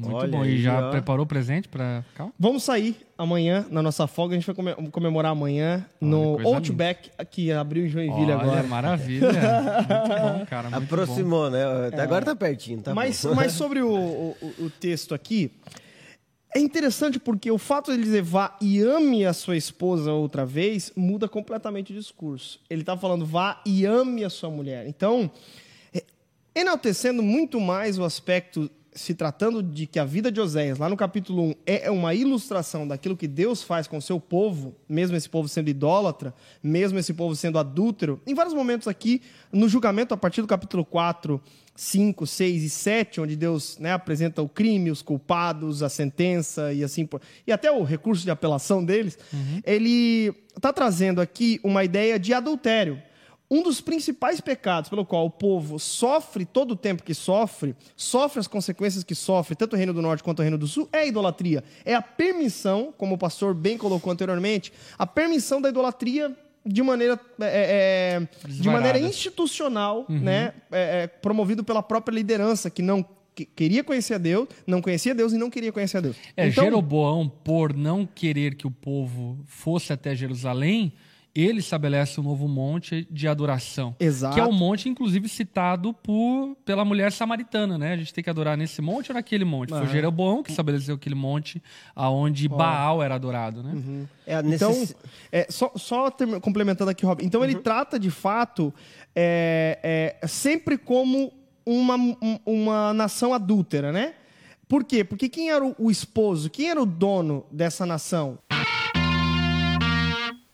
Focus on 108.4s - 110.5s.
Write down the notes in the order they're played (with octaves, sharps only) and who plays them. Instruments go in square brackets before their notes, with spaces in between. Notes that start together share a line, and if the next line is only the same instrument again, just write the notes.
[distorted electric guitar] D3 A#3
A4 A#4
[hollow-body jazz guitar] E2 [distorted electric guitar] F4
[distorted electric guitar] A#3